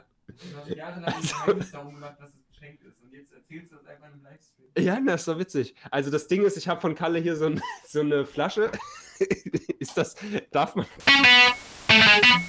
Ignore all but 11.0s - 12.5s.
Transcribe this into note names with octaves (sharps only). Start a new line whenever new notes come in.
C#4
B3
A3
A3
G#3
B3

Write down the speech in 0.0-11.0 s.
Du hast jahrelang ein Also- Geheimnis darum gemacht, dass es geschenkt ist. Und jetzt erzählst du das einfach im Livestream. ja, das ist doch witzig. Also das Ding ist, ich habe von Kalle hier so, ein, so eine Flasche. ist das, darf man